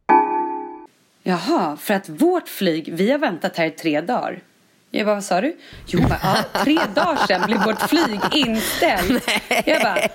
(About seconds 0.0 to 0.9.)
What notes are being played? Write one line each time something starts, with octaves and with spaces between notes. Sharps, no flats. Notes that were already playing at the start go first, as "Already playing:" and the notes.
C#4 D#4 F4 G#4 G#5 A5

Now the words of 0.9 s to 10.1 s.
Jaha, för att vårt flyg, vi har väntat här i tre dagar. Jag bara, vad sa du? Jo, bara, ja, tre dagar sedan blev vårt flyg inställt. Jag bara,